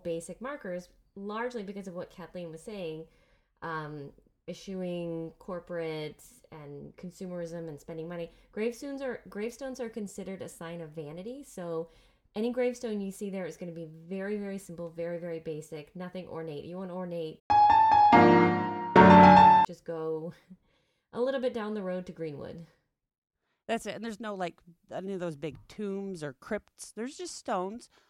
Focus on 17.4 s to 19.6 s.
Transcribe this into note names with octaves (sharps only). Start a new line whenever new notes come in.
G#5
A5
G#5
G#2 F3 A#3 D4 A#5
F#2 D3 F#3 A3 A#5
A5
G#5
A5